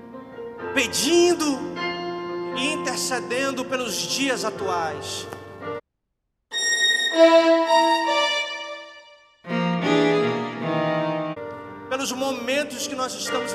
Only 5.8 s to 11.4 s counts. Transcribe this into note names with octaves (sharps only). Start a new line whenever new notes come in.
A#6
E4
A#5
D5
F3 A#3
E3 D4 G#4
B2 A#3
D#3 E3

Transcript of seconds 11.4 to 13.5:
pelos momentos que nós estamos